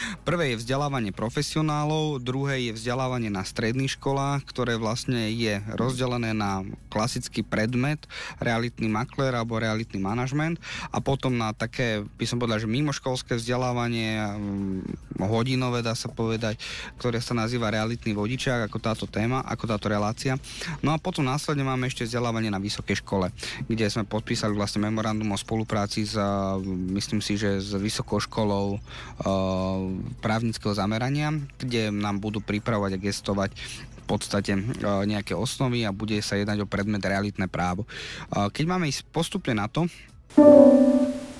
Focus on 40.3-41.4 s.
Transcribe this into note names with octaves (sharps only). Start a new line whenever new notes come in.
B3 C4 D4 C#5 D5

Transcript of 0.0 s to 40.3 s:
Prvé je vzdelávanie profesionálov, druhé je vzdelávanie na stredných školách, ktoré vlastne je rozdelené na klasický predmet, realitný makler alebo realitný manažment a potom na také, by som povedal, že mimoškolské vzdelávanie, mm, hodinové dá sa povedať, ktoré sa nazýva realitný vodičák, ako táto téma, ako táto relácia. No a potom následne máme ešte vzdelávanie na vysokej škole, kde sme podpísali vlastne memorandum o spolupráci s, myslím si, že s vysokou školou právnického zamerania, kde nám budú pripravovať a gestovať v podstate nejaké osnovy a bude sa jednať o predmet realitné právo. Keď máme ísť postupne na to,